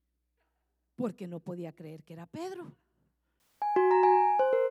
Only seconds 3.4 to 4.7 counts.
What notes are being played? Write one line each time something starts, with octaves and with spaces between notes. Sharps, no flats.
G#5
F#4
A#5
G#5
C5
A#4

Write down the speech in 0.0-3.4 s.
porque no podía creer que era Pedro.